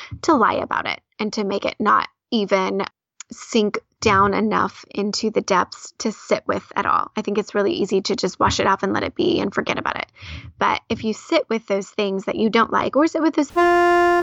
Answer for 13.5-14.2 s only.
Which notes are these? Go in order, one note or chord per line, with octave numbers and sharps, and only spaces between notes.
F4